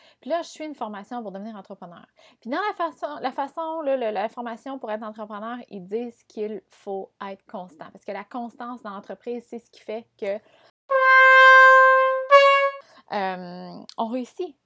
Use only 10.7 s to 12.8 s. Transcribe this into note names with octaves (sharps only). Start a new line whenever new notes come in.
C5
C#5